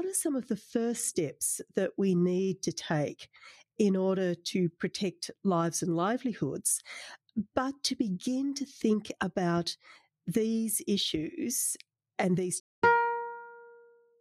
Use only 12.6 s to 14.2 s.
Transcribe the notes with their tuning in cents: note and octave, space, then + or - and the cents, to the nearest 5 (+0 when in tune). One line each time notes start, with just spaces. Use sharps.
A#4 +20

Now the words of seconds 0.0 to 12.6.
are some of the first steps that we need to take in order to protect lives and livelihoods, but to begin to think about these issues and these